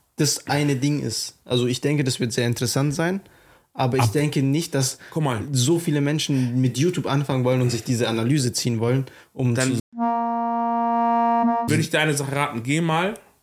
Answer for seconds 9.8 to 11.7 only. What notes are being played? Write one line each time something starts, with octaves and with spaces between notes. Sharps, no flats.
A#3
A#3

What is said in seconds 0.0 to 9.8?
das eine Ding ist. Also ich denke, das wird sehr interessant sein. Aber ich Ab, denke nicht, dass so viele Menschen mit YouTube anfangen wollen und sich diese Analyse ziehen wollen, um Dann